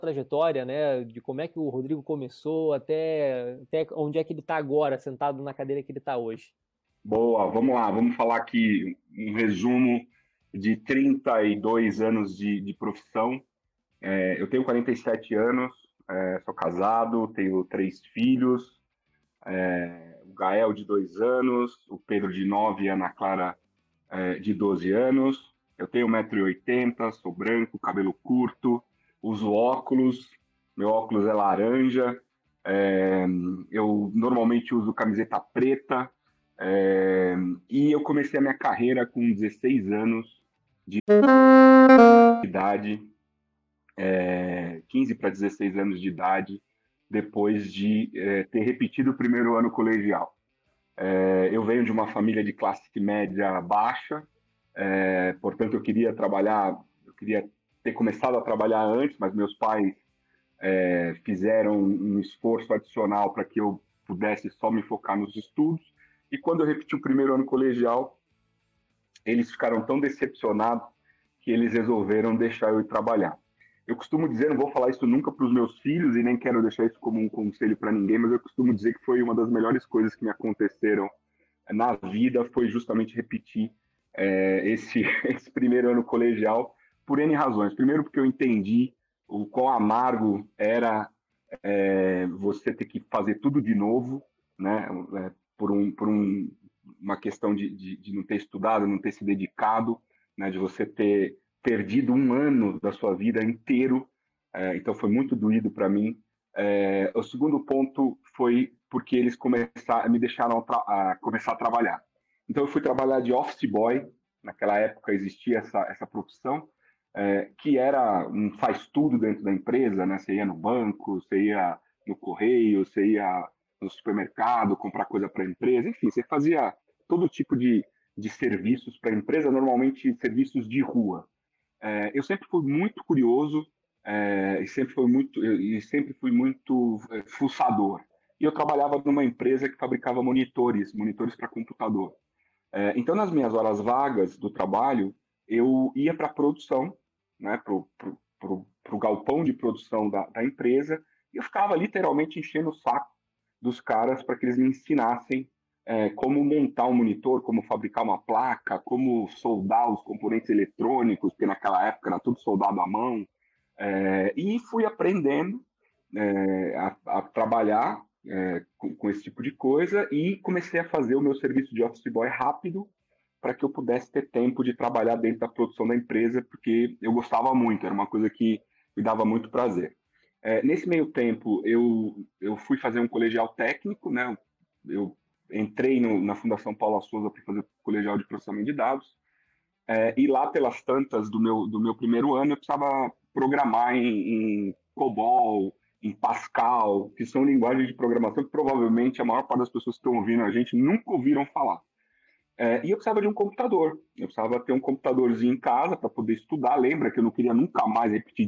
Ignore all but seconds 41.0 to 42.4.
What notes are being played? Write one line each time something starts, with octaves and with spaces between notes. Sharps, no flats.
G#3
C#4
C4
C4
A#3